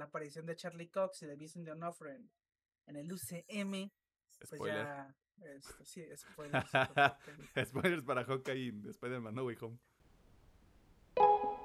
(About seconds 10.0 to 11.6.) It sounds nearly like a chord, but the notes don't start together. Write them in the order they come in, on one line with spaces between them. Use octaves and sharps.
B4 G#4 G#5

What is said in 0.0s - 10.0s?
aparición de Charlie Cox y de Vincent D'Onofrio en, en el UCM, pues Spoiler. ya, este, sí, spoiler, sí, porque- Spoilers para Hawkeye y Spider-Man No Way Home.